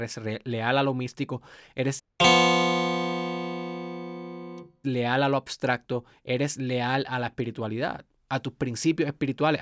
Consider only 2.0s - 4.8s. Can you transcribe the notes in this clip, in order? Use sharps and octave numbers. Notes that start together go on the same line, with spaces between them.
F3 B3